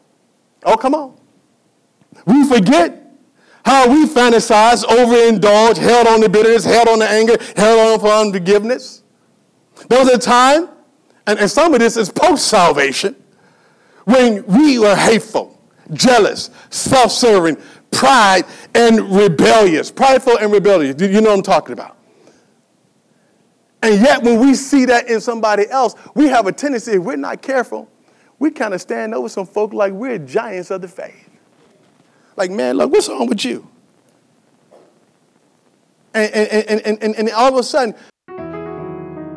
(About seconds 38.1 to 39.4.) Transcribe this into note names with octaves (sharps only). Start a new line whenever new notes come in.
F#4
E2 E4
G#4
F#4
D#3 F#3 E4
D#4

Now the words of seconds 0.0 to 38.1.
Oh, come on. We forget how we fantasize, overindulge, held on the bitterness, held on the anger, held on for unforgiveness. There was a time, and, and some of this is post salvation, when we were hateful, jealous, self serving, pride and rebellious. Prideful and rebellious. You know what I'm talking about. And yet, when we see that in somebody else, we have a tendency, if we're not careful, we kind of stand over some folk like we're giants of the faith. Like, man, look, what's wrong with you? And, and, and, and, and all of a sudden,